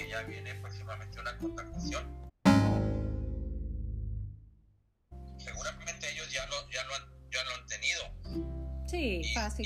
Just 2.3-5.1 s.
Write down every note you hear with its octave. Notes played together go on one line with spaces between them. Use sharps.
G#1 D2 F#3 G#3 C#4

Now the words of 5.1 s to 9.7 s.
Seguramente ellos ya lo, ya lo, han, ya lo han tenido. Sí, fácil.